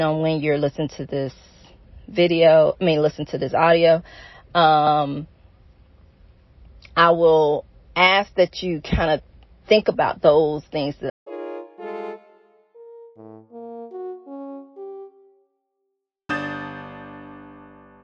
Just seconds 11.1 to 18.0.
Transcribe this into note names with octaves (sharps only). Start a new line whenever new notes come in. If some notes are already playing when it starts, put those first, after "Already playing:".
D#4 F4 G#4 A#4 C#5
G3 G#3 F4 A4
A#4
A2
A#3
F#4
C#4
G4
G1 D4 D#6 G6 A6 E7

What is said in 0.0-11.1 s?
on when you're listening to this video, I mean, listen to this audio. Um, I will ask that you kind of think about those things that